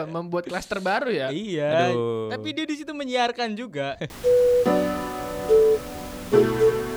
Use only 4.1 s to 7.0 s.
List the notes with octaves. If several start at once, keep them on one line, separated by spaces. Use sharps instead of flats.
B4
F#3 B3 D4
A4
B2 A3 E4 G#4
A4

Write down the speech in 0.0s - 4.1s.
Membuat klaster baru ya? iya. Aduh. Tapi dia di situ menyiarkan juga.